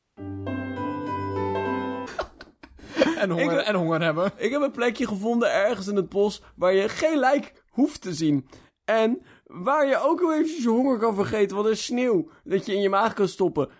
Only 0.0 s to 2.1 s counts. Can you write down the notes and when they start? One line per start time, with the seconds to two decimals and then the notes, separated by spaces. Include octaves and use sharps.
0.17 G2 G4
0.47 C4 C5
0.76 D3 B4
1.06 G2 B4
1.36 G3 A4
1.55 C5
1.65 C4 B4